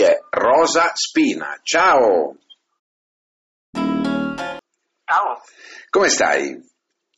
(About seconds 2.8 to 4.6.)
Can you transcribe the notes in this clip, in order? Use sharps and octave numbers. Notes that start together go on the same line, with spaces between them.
D#1 E3 A#3 E4
C#4
F3 C#4 F4